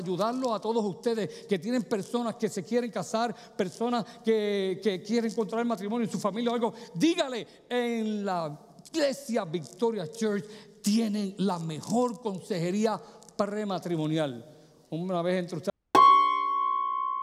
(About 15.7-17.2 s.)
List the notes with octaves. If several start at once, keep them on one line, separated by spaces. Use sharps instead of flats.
C6 C#6